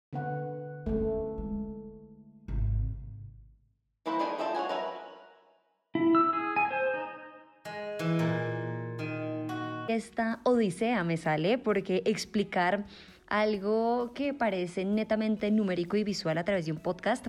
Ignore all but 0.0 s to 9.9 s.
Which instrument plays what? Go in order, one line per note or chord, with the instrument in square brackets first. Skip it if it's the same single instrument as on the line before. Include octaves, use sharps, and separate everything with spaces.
[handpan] D3 B3 F#5
[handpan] A3 [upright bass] B3 C#4
[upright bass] G#3
G#1 C3
[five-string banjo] E3 A#3 E4 B4 C5
D#3 D4 G#4 D#5 G#5
F4 A4 D#5 E5 G5
C#5 D5 F#5 G#5
A#4 B4 E5
[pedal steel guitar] E4
E6
G#4
G#5
C5
D#4
[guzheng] G#3
E3
A#2
D#3
F#4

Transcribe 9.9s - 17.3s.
esta odisea me sale, porque explicar algo que parece netamente numérico y visual a través de un podcast